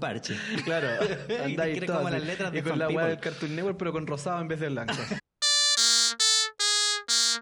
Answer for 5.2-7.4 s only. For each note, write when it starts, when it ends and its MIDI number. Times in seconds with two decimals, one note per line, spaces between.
5.42 5.76 74
5.77 6.09 58
6.20 6.46 69
6.60 6.99 68
7.09 7.34 58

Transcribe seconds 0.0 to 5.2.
parche. Claro, y te andáis crees todo como las letras de Y con Fan la weá del Cartoon Network, pero con rosado en vez de blanco.